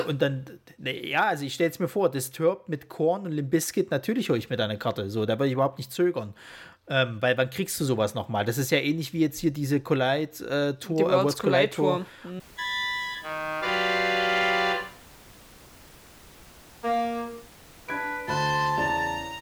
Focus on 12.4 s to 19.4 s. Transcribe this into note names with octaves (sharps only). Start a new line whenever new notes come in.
B5 G#6 A6
D#3
F#3 F4 G4 B4 D5 F5
A#3
D4 B4 G#6 D7
D2 C5 A5 B5 C6 F#6
E2 C#3 D5 A#5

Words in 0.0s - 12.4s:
und dann, ne, ja, also ich stelle es mir vor, Disturbed mit Korn und Limbiskit, natürlich hole ich mir da eine Karte. So, da würde ich überhaupt nicht zögern. Ähm, weil wann kriegst du sowas nochmal? Das ist ja ähnlich wie jetzt hier diese Collide-Tour, äh, Worlds Collide-Tour mhm.